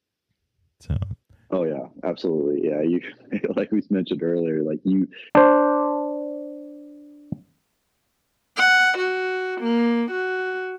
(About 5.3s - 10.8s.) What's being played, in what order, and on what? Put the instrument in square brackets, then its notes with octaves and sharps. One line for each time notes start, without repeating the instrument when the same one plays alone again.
[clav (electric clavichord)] D4 C5
[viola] F#5
F#4
A#3
F#4